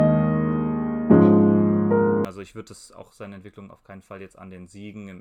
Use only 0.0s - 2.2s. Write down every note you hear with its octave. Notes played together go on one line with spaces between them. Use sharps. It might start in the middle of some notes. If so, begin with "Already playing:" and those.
Already playing: D#2 D#3 G#3 D#5
G#2 F3 G#3 C#4
A#4